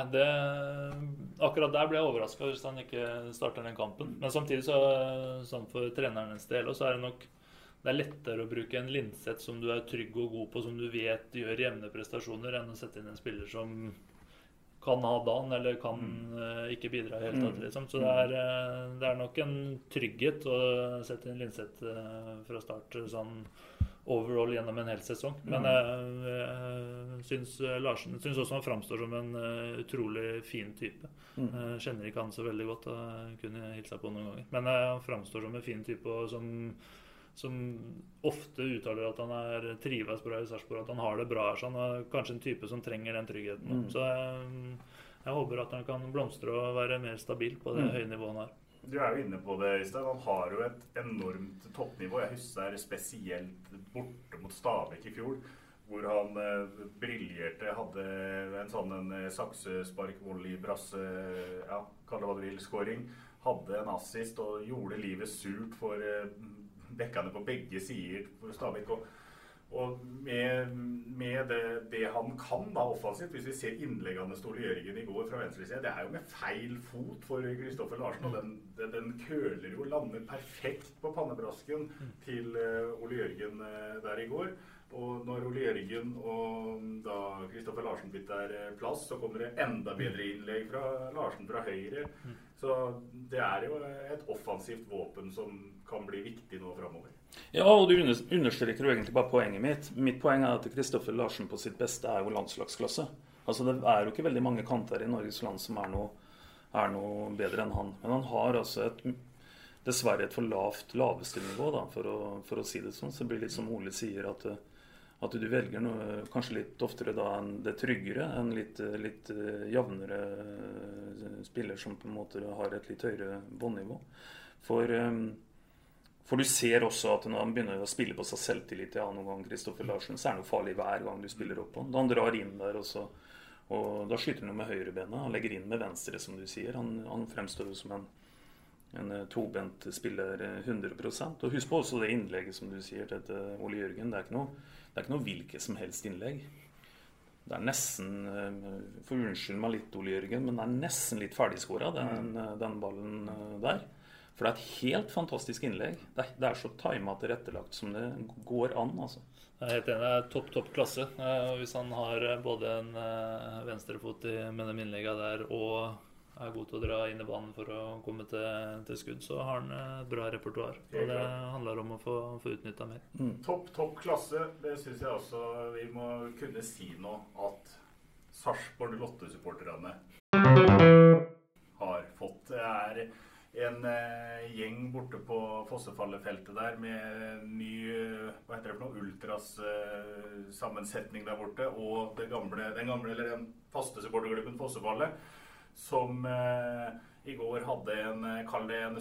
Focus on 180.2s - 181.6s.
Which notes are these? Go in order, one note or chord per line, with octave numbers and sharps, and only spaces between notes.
G3
C3
F#3
G2
E3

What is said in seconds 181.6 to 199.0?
har fått. Det er en eh, gjeng borte på Fossefallefeltet der med ny hva heter det for noe, ultras eh, der borte, og gamle, den gamle, eller den faste supporterklubben Fossefallet, som eh, i går hadde en, eh, kall det en